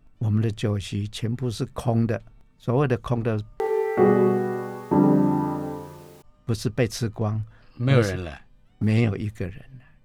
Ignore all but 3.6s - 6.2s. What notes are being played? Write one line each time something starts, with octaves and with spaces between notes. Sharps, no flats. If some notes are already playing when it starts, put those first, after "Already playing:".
Already playing: G4 A4
B2 G3 F#4 G#4
F2 D3 G3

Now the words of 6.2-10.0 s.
不是被吃光，没有人来，没有一个人来。